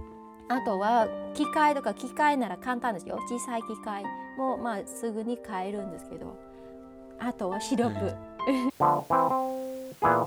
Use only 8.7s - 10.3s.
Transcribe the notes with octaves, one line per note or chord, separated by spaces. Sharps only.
D3 F3 A3 B3
E3 C4
C4
A#2 E3 B3 G#4